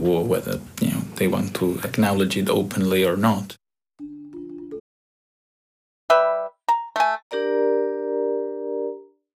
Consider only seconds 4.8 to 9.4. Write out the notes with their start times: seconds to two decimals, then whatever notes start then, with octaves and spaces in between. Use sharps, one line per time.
6.10 G3 B4 E5
6.69 A#5
6.96 A3 G#5
7.31 D4 G4 A#4 D5 A#5